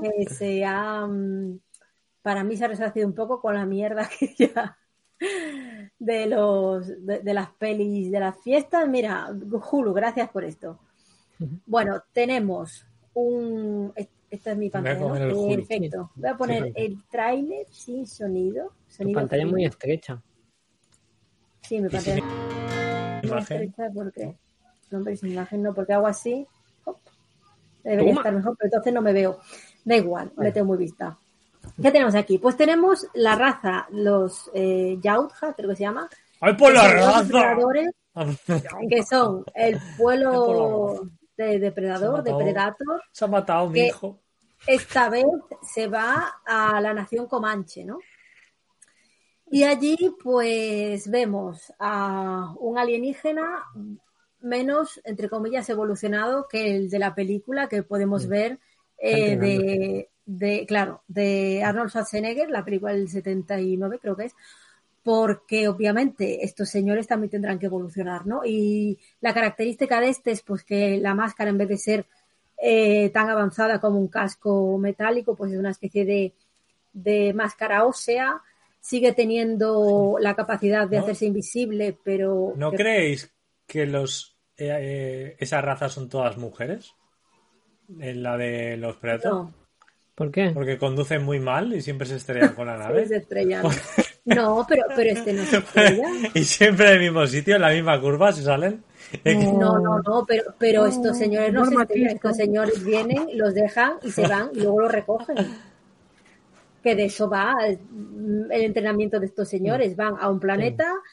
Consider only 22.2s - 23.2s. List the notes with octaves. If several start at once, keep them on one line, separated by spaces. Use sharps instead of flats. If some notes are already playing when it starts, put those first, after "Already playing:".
Already playing: F#2 A#2 C#4 D#4 F#4 G#4
A#3
A#2
F3 F4 G#4
F3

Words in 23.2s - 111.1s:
es muy estrecha porque no sin imagen no porque hago así hop, debería Toma. estar mejor pero entonces no me veo da igual le tengo muy vista ¿Qué tenemos aquí? Pues tenemos la raza, los eh, Yautja, creo que se llama. ¡Ay, por la raza! que son el pueblo de depredador, Se ha de matado. Predator. Se ha matado mi hijo. Esta vez se va a la nación Comanche, ¿no? Y allí, pues, vemos a un alienígena menos, entre comillas, evolucionado que el de la película que podemos ver eh, de, de, claro, de Arnold Schwarzenegger, la película del 79 creo que es, porque obviamente estos señores también tendrán que evolucionar, ¿no? Y la característica de este es pues que la máscara en vez de ser eh, tan avanzada como un casco metálico, pues es una especie de, de máscara ósea, sigue teniendo la capacidad de ¿No? hacerse invisible, pero... ¿No que- creéis que los eh, eh, esas razas son todas mujeres? En la de los Predator. No, ¿Por qué? Porque conducen muy mal y siempre se estrellan con la se nave. estrellan. No, pero, pero este no se estrella. y siempre en el mismo sitio, en la misma curva, si salen. No, no, no, pero, pero estos señores no se estrellan, estos señores vienen, los dejan y se van y luego los recogen. Que de eso va mm, el entrenamiento de estos señores. Van a un planeta,